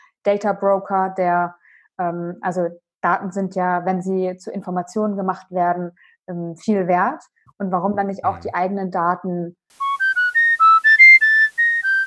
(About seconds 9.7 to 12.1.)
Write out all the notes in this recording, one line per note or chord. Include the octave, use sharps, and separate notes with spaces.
C#6
G6
F#6
A#6
E6
A6
C7
A6
A#6
G6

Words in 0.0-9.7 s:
Data Broker, der, ähm, also Daten sind ja, wenn sie zu Informationen gemacht werden, ähm, viel wert. Und warum dann nicht auch mhm. die eigenen Daten